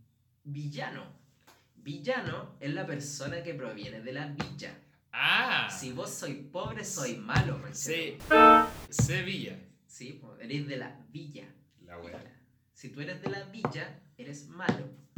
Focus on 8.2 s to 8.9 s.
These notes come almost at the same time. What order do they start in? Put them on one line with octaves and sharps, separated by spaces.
D#4 A4 A#3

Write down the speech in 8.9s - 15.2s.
Sevilla. Sí, eres de la villa. La wea. Si tú eres de la villa, eres malo.